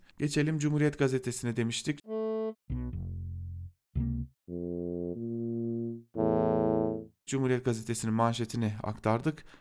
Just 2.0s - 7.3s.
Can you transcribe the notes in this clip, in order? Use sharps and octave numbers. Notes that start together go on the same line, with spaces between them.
A3
B1 B2
F1
C#2 C3 A3 A#3
F2
A#2
E2 A2